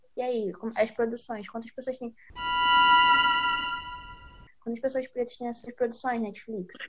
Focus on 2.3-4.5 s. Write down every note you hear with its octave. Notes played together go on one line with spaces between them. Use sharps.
B5 F6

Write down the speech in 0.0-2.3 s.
E aí, as produções? Quantas pessoas têm?